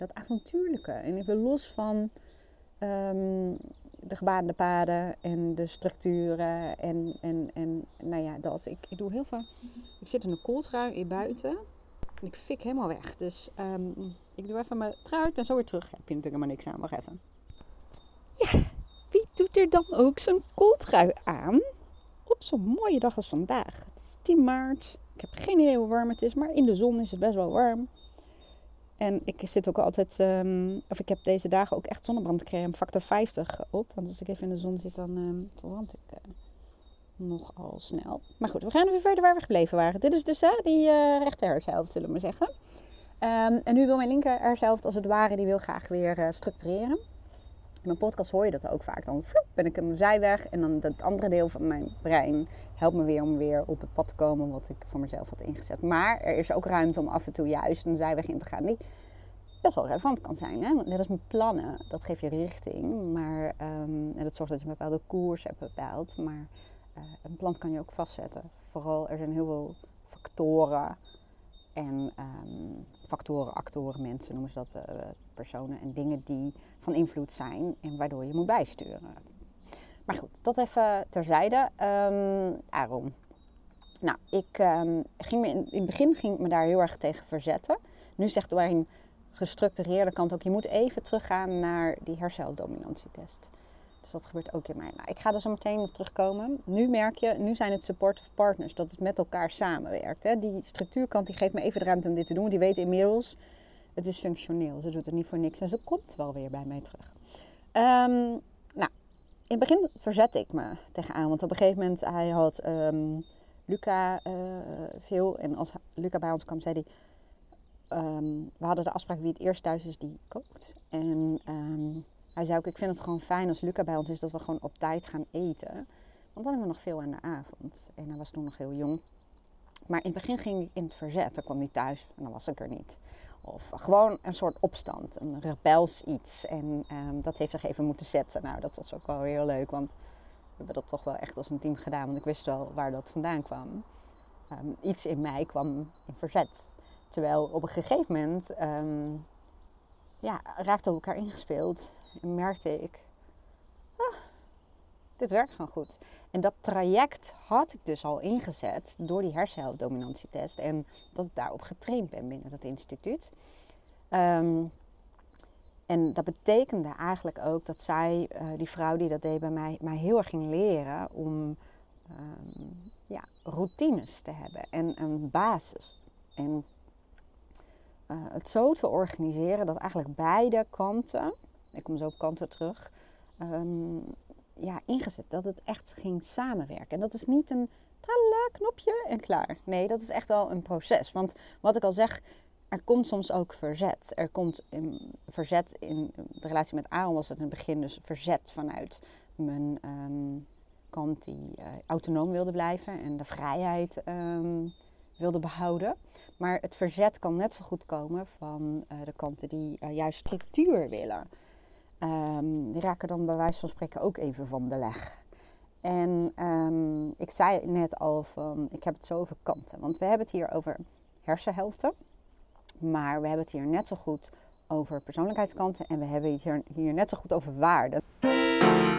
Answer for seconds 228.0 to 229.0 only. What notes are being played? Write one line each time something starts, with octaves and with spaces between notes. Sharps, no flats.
C4 E4 A#4
D2 F3 A3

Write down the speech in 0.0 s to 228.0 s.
dat avontuurlijke. En even los van um, de gebaande paden en de structuren en, en, en nou ja, dat. Ik, ik doe heel veel. Ik zit in een kooltrui in buiten. En ik fik helemaal weg. Dus um, ik doe even mijn trui en zo weer terug. Heb je natuurlijk helemaal niks aan. Wacht even. Ja, wie doet er dan ook zo'n kooltrui aan op zo'n mooie dag als vandaag? Het is 10 maart. Ik heb geen idee hoe warm het is, maar in de zon is het best wel warm. En ik zit ook altijd, um, of ik heb deze dagen ook echt zonnebrandcrème factor 50 op. Want als ik even in de zon zit, dan um, verbrand ik uh, nogal snel. Maar goed, we gaan even verder waar we gebleven waren. Dit is dus die uh, rechter zullen we maar zeggen. Um, en nu wil mijn linker herzelf als het ware, die wil graag weer structureren. In mijn podcast hoor je dat ook vaak. Dan ben ik een zijweg en dan het andere deel van mijn brein helpt me weer om weer op het pad te komen wat ik voor mezelf had ingezet. Maar er is ook ruimte om af en toe juist een zijweg in te gaan die best wel relevant kan zijn. Hè? Net als met plannen, dat geeft je richting. Maar, um, en dat zorgt dat je een bepaalde koers hebt bepaald. Maar uh, een plan kan je ook vastzetten. Vooral, er zijn heel veel factoren en um, factoren, actoren, mensen noemen ze dat, uh, personen en dingen die van invloed zijn en waardoor je moet bijsturen. Maar goed, dat even terzijde. Um, Aaron. Nou, ik um, ging me in, het begin ging ik me daar heel erg tegen verzetten. Nu zegt een gestructureerde kant ook, je moet even teruggaan naar die hersendominantietest. Dus dat gebeurt ook in mij. Nou, ik ga er zo meteen op terugkomen. Nu merk je, nu zijn het supportive partners, dat het met elkaar samenwerkt. Hè? Die structuurkant die geeft me even de ruimte om dit te doen. Die weet inmiddels, het is functioneel. Ze doet het niet voor niks en ze komt wel weer bij mij terug. Um, nou, in het begin verzette ik me tegenaan. Want op een gegeven moment, hij had um, Luca uh, veel. En als Luca bij ons kwam, zei hij... Um, we hadden de afspraak wie het eerst thuis is die kookt. En hij zei ook, ik vind het gewoon fijn als Luca bij ons is dat we gewoon op tijd gaan eten. Want dan hebben we nog veel aan de avond. En hij was toen nog heel jong. Maar in het begin ging ik in het verzet. Dan kwam hij thuis en dan was ik er niet. Of gewoon een soort opstand, een rebels iets. En ehm, dat heeft zich even moeten zetten. Nou, dat was ook wel heel leuk, want we hebben dat toch wel echt als een team gedaan. Want ik wist wel waar dat vandaan kwam. Ehm, iets in mij kwam in verzet. Terwijl op een gegeven moment um, ja, raakten elkaar ingespeeld. En merkte ik, ah, dit werkt gewoon goed. En dat traject had ik dus al ingezet door die hersenhelftdominantietest. En dat ik daarop getraind ben binnen dat instituut. Ehm, en dat betekende eigenlijk ook dat zij, uh, die vrouw die dat deed bij mij, mij heel erg ging leren om um, ja, routines te hebben en een basis. En uh, het zo te organiseren dat eigenlijk beide kanten, ik kom zo op kanten terug, um, ja, ingezet. Dat het echt ging samenwerken. En dat is niet een tralala, knopje en klaar. Nee, dat is echt wel een proces. Want wat ik al zeg, er komt soms ook verzet. Er komt in, verzet in de relatie met Aaron was het in het begin dus verzet vanuit mijn um, kant die uh, autonoom wilde blijven en de vrijheid um, wilde behouden. Maar het verzet kan net zo goed komen van uh, de kanten die uh, juist structuur willen. Um, die raken dan bij wijze van spreken ook even van de leg. En um, ik zei net al van, ik heb het zo over kanten. Want we hebben het hier over hersenhelften. Maar we hebben het hier net zo goed over persoonlijkheidskanten. En we hebben het hier, hier net zo goed over waarden.